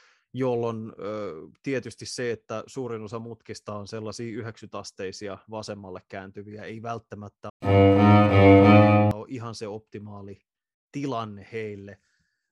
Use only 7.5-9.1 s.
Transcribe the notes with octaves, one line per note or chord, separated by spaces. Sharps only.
G2
G#2
G2
G#2